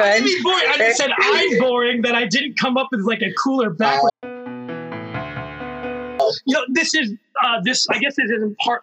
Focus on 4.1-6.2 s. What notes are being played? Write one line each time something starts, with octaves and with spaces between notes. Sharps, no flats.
B3
B2
E3
A2
D2
D2
B3
B3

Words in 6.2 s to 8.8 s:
Oh. You know, this is uh, this. I guess this is in part.